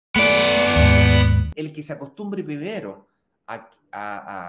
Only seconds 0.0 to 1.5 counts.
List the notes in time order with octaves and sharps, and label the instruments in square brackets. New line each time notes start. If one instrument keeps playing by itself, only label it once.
[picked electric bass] A3 [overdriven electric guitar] B3 D5
[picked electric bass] D#2 G#2